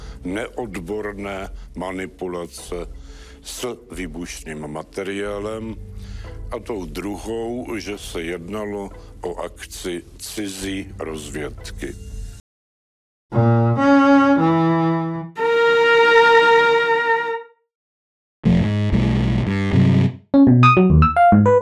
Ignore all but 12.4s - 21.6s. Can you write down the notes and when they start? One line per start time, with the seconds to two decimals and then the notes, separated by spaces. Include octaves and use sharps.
13.32 A#2
13.79 C#4
14.39 E3
15.41 A#4 A#5
18.45 E1 F3 A3
18.60 G#2
18.92 B1 A2 E3 G3
19.47 G2
19.73 G2 C3 F#3
20.34 C#4
20.47 B2
20.63 D#6
20.77 F#3
20.90 D#2
21.02 E6
21.16 F5
21.32 G#2
21.46 B4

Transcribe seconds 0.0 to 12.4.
neodborné manipulace s výbušným materiálem a tou druhou, že se jednalo o akci cizí rozvědky.